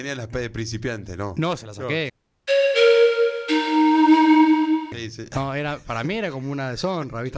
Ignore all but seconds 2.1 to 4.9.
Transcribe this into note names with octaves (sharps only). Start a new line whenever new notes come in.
C#5
A#4
D#4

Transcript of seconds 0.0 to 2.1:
tenía las P de principiante, ¿no? No, se la saqué.